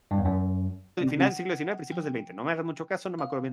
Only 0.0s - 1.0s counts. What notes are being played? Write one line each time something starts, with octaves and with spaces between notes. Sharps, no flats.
G2
E2
F#2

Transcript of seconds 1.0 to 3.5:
final del siglo XIX, principios del XX. No me hagas mucho caso, no me acuerdo bien